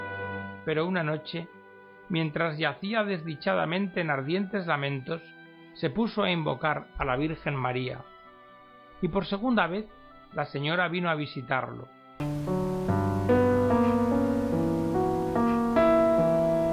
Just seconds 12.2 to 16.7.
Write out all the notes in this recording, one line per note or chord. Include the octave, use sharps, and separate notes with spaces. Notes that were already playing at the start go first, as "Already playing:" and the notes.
Already playing: D3
F#3
G2
B3
A#3
C#4
E3
F#4
A#3
E4
E3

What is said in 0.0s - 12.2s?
Pero una noche, mientras yacía desdichadamente en ardientes lamentos, se puso a invocar a la Virgen María, y por segunda vez la señora vino a visitarlo.